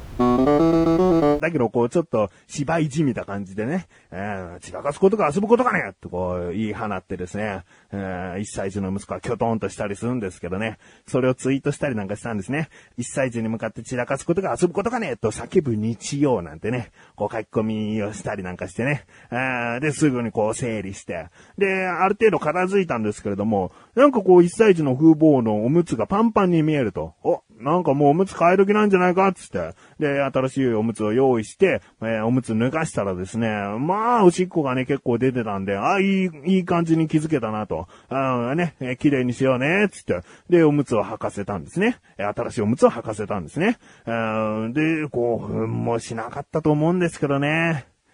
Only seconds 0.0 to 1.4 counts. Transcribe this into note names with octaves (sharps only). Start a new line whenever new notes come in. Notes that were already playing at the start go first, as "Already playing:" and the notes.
B2
C3
D3
E3
E3
E3
F#3
E3
D3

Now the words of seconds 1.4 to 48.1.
だけど、こう、ちょっと、芝居じみた感じでね、散らかすことが遊ぶことかねとこう、言い放ってですね、一歳児の息子はキョトンとしたりするんですけどね、それをツイートしたりなんかしたんですね。一歳児に向かって散らかすことが遊ぶことかねと叫ぶ日曜なんてね、こう書き込みをしたりなんかしてね、で、すぐにこう整理して、で、ある程度片付いたんですけれども、なんかこう、一歳児の風貌のおむつがパンパンに見えると、お、なんかもうむつ替え時なんじゃないかっつって。で、新しいおむつを用意して、えー、おむつ脱がしたらですね、まあ、おしっこがね、結構出てたんで、あ、いい、いい感じに気づけたなと。あね、えー、綺麗にしようね、つって。で、おむつを履かせたんですね。新しいおむつを履かせたんですね。で、興奮もしなかったと思うんですけどね。